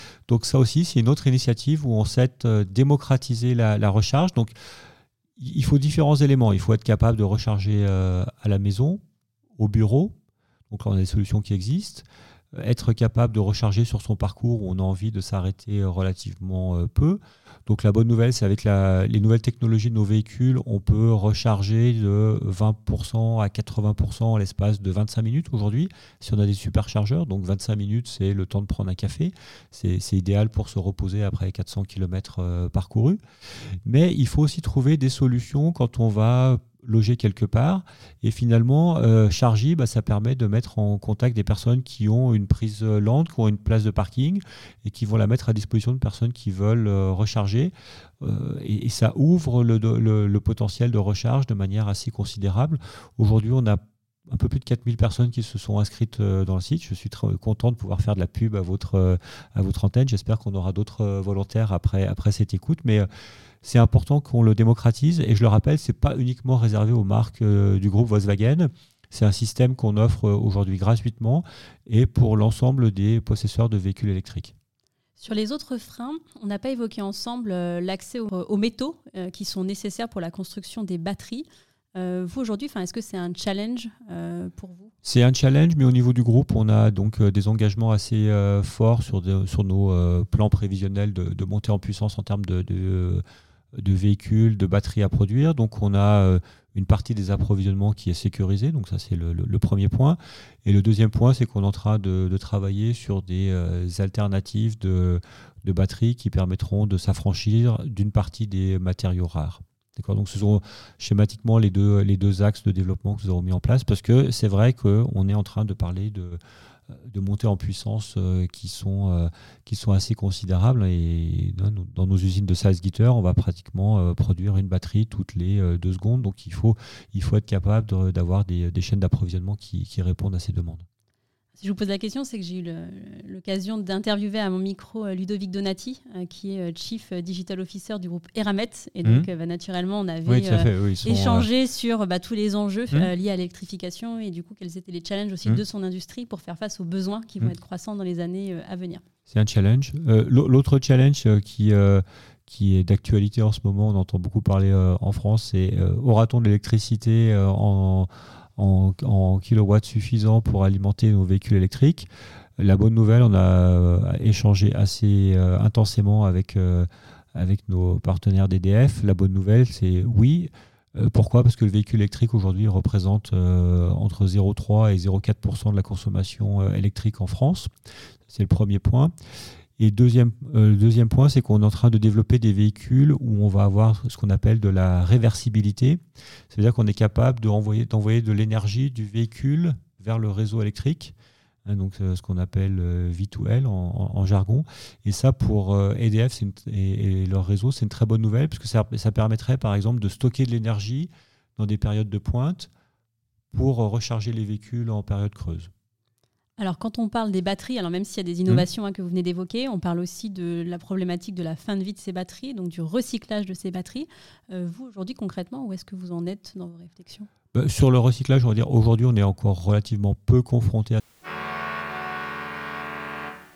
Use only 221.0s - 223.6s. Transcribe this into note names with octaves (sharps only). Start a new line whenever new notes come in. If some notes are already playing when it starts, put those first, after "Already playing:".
E2 D3 F#3 A3 F#4
F#4
F#4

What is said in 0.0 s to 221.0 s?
Donc ça aussi, c'est une autre initiative où on souhaite démocratiser la, la recharge. Donc il faut différents éléments. Il faut être capable de recharger euh, à la maison, au bureau. Donc là, on a des solutions qui existent. Être capable de recharger sur son parcours où on a envie de s'arrêter relativement peu. Donc la bonne nouvelle, c'est avec les nouvelles technologies de nos véhicules, on peut recharger de 20% à 80% en l'espace de 25 minutes aujourd'hui, si on a des superchargeurs. Donc 25 minutes, c'est le temps de prendre un café. C'est idéal pour se reposer après 400 km parcourus. Mais il faut aussi trouver des solutions quand on va loger quelque part. Et finalement, euh, Chargy, bah, ça permet de mettre en contact des personnes qui ont une prise lente, qui ont une place de parking et qui vont la mettre à disposition de personnes qui veulent euh, recharger. Euh, et, ça ouvre le, le, potentiel de recharge de manière assez considérable. Aujourd'hui, on a un peu plus de 4000 personnes qui se sont inscrites dans le site. Je suis très content de pouvoir faire de la pub à votre, à votre antenne. J'espère qu'on aura d'autres volontaires après, après cette écoute. Mais c'est important qu'on le démocratise. Et je le rappelle, ce n'est pas uniquement réservé aux marques euh, du groupe Volkswagen. C'est un système qu'on offre euh, aujourd'hui gratuitement et pour l'ensemble des possesseurs de véhicules électriques. Sur les autres freins, on n'a pas évoqué ensemble euh, l'accès aux, métaux qui sont nécessaires pour la construction des batteries. vous aujourd'hui, est-ce que c'est un challenge pour vous? C'est un challenge, mais au niveau du groupe, on a donc des engagements assez forts sur, sur nos plans prévisionnels de, de, montée en puissance en termes de, de de véhicules, de batteries à produire. Donc on a euh, une partie des approvisionnements qui est sécurisée, donc ça c'est le, premier point. Et le deuxième point, c'est qu'on est en train de, travailler sur des euh, alternatives de, batteries qui permettront de s'affranchir d'une partie des matériaux rares. Donc ce sont schématiquement les deux, les deux axes de développement que nous avons mis en place parce que c'est vrai qu'on est en train de parler de, de montées en puissance euh, qui, sont, euh, qui sont assez considérables. Et dans, nos usines de Salzgitter, on va pratiquement euh, produire une batterie toutes les deux secondes. Donc il faut, il faut être capable d'avoir des, chaînes d'approvisionnement qui répondent à ces demandes. Si je vous pose la question, c'est que j'ai eu l'occasion d'interviewer à mon micro euh, Ludovic Donati, euh, qui est euh, Chief Digital Officer du groupe Eramet. Et donc, mmh. bah, naturellement, on avait échangé sur bah, tous les enjeux mmh. liés à l'électrification et du coup, quels étaient les challenges aussi mmh. de son industrie pour faire face aux besoins qui vont être croissants dans les années à venir. C'est un challenge. L'autre challenge qui qui est d'actualité en ce moment, on entend beaucoup parler en France, c'est aura-t-on de l'électricité en, en, kilowatts suffisants pour alimenter nos véhicules électriques. La bonne nouvelle, on a euh, échangé assez euh, intensément avec, euh, avec nos partenaires d'EDF. La bonne nouvelle, c'est oui. pourquoi? Parce que le véhicule électrique aujourd'hui représente entre 0,3 et 0,4% de la consommation électrique en France. C'est le premier point. Et deuxième, euh, deuxième point, c'est qu'on est en train de développer des véhicules où on va avoir ce qu'on appelle de la réversibilité. C'est-à-dire qu'on est capable d'envoyer de l'énergie du véhicule vers le réseau électrique. Hein, donc euh, ce qu'on appelle euh, V2L en, jargon. Et ça, pour EDF et, leur réseau, c'est une très bonne nouvelle, puisque ça, ça permettrait, par exemple, de stocker de l'énergie dans des périodes de pointe pour recharger les véhicules en période creuse. Alors, quand on parle des batteries, alors même s'il y a des innovations hein, que vous venez d'évoquer, on parle aussi de la problématique de la fin de vie de ces batteries, donc du recyclage de ces batteries. Euh, vous, aujourd'hui, concrètement, où est-ce que vous en êtes dans vos réflexions? Bah, sur le recyclage, on va dire aujourd'hui, on est encore relativement peu confronté à